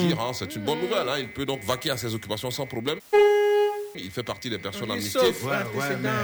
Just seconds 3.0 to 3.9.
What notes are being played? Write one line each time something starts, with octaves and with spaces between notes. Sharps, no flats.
G#4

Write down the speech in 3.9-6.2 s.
Il fait partie des personnes Oui, amnistiées. sauf Ouais, ouais, mais-